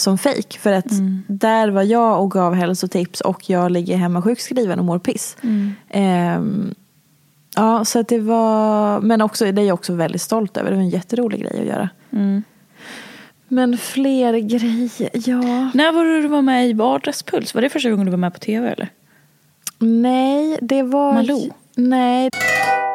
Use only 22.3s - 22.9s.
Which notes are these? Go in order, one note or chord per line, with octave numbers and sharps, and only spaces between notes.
F#5
E5
D#5
G4
B4